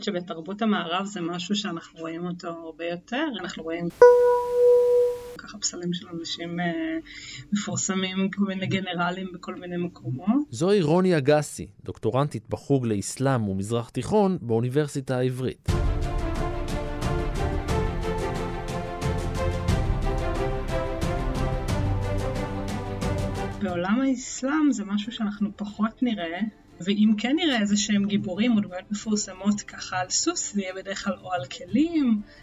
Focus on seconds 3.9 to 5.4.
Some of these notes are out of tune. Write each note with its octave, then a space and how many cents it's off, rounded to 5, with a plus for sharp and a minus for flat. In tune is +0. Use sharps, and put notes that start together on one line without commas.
B4 -20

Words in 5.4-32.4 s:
ככה פסלים של אנשים אה, מפורסמים, כל מיני גנרלים בכל מיני מקומות. זוהי רוני אגסי, דוקטורנטית בחוג לאסלאם ומזרח תיכון באוניברסיטה העברית. בעולם האסלאם זה משהו שאנחנו פחות נראה, ואם כן נראה איזה שהם גיבורים או דמויות מפורסמות ככה על סוס, זה יהיה בדרך כלל או על כלים,